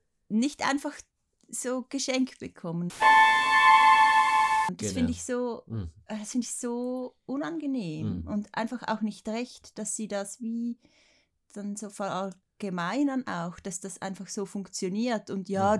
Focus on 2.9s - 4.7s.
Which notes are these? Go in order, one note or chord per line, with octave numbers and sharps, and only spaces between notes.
A5 C6 C#6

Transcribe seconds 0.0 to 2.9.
nicht einfach so geschenkt bekommen.